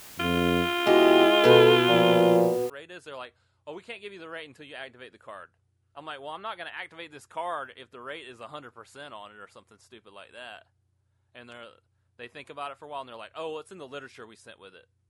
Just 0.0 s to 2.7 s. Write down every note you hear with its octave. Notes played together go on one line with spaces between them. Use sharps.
F2 F4
B2 G#3 E4 F#4 G4
B2 B3 A4
A#2 F3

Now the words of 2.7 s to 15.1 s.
rate is? They're like oh we can't give you the rate until you activate the card i'm like well i'm not going to activate this card if the rate is 100% on it or something stupid like that and they're they think about it for a while and they're like, "Oh, it's in the literature we sent with it."